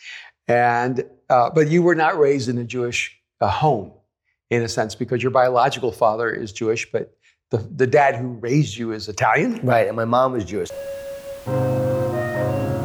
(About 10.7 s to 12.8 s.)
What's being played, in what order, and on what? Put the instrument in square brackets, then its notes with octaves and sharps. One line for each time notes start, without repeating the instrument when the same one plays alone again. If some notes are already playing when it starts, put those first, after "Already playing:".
Already playing: [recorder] C#5
[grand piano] G#2 C3 [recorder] C5
[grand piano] A#2
A#2
[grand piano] A#2 [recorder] D#5
[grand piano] G#2 C3 [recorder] C5
[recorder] C#5
[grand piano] A#2 C#3